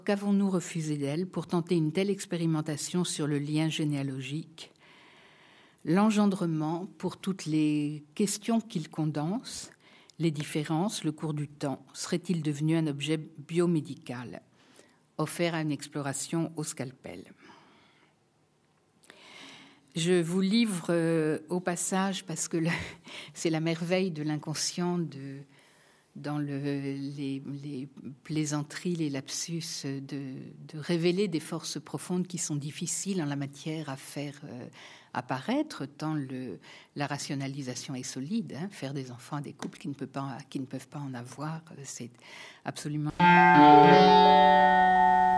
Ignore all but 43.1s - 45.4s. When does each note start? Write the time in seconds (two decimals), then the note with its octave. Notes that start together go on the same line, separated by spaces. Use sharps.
43.19 F3 A5
43.37 F#5
43.54 D3 A5
43.72 G#4
43.83 F3
43.90 F#3 G#4
44.08 A5
44.25 D5
44.43 A5
44.61 F#5
44.78 F#5
44.96 A5
45.13 F#5